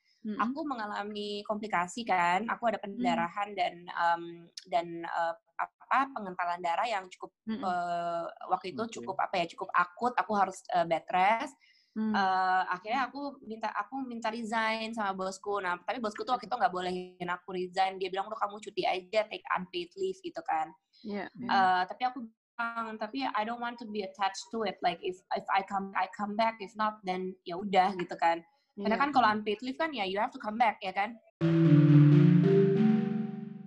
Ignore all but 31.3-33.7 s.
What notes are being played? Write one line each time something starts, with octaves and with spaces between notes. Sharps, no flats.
E3 E4
D3 D4
D3 D4
F3 F4
G3 G4
A3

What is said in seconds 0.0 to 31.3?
Mm-mm. aku mengalami komplikasi kan, aku ada pendarahan dan um, dan uh, apa pengentalan darah yang cukup Mm-mm. uh, waktu itu cukup apa ya cukup akut, aku harus uh, bed rest Hmm. Eh, akhirnya aku minta aku minta resign sama bosku. Nah tapi bosku tuh waktu itu nggak bolehin aku resign. Dia bilang udah kamu cuti aja take unpaid leave gitu kan. Iya, iya. Eh, tapi aku tapi I don't want to be attached to it. Like if if I come I come back. If not then ya udah gitu kan. Karena yeah. kan kalau unpaid leave kan ya you have to come back ya kan?